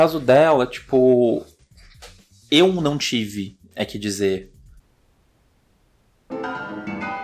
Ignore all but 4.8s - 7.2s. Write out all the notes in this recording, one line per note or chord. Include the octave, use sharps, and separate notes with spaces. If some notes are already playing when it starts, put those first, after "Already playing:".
C3 E3 C4 A4
F#5 B5 D#6 F6 G6
G1 A5 F6
G#2
E2 G2 C#7 E7
G5 B5 D#6 F#6 C7 D#7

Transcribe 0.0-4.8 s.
caso dela, tipo, eu não tive, é que dizer